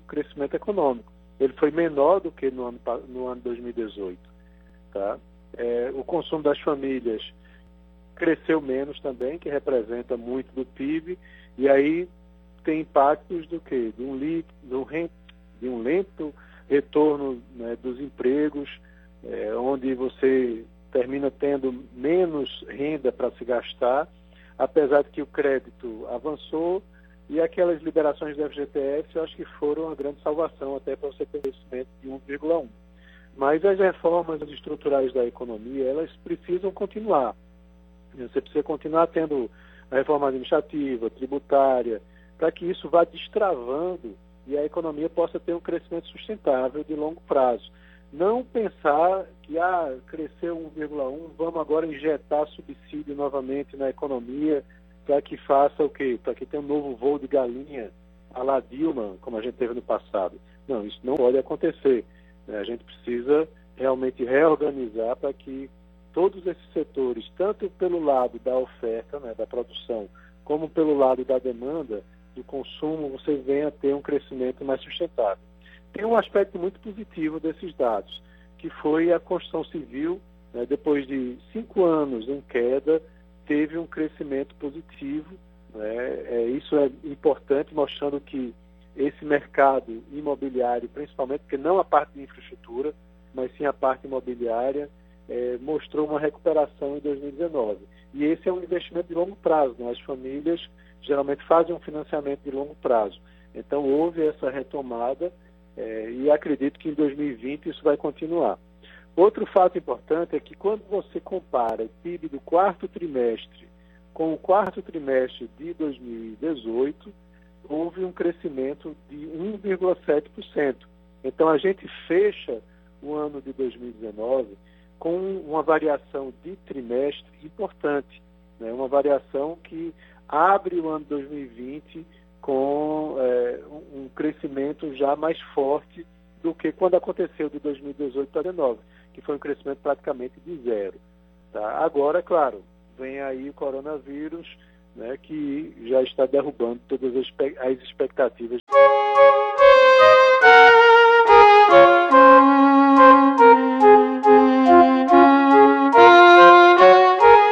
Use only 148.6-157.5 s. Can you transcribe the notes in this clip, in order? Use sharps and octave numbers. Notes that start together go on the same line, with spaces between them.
G#4 C#5
C#5
C5 C#5
D#5
A#4 F#5
G#4 A#4
F4 C#5
C#4 C5
C5
C4 A#4
G#4
C4 G#4
F4
C#4 F4
G#4
F4 A#4
C5
F#4 C#5
G#4 A#4